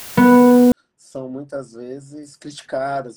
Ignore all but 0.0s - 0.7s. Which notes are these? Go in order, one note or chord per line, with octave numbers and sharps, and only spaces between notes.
B3